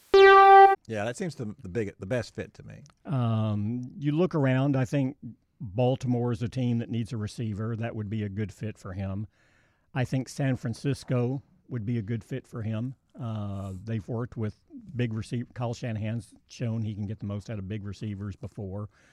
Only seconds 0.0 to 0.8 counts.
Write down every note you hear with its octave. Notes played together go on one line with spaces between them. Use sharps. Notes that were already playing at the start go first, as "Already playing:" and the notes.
G4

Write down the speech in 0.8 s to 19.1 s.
Yeah, that seems the the big the best fit to me. Um, you look around, I think Baltimore is a team that needs a receiver. That would be a good fit for him. I think San Francisco would be a good fit for him. Uh, they've worked with big receiver. Kyle Shanahan's shown he can get the most out of big receivers before.